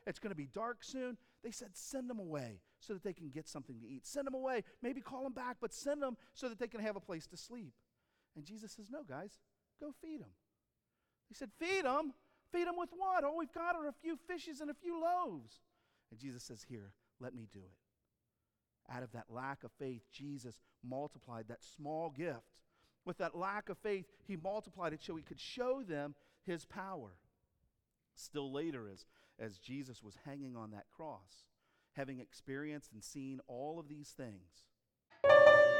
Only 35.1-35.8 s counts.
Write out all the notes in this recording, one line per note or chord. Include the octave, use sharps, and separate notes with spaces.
C#5
D5
D5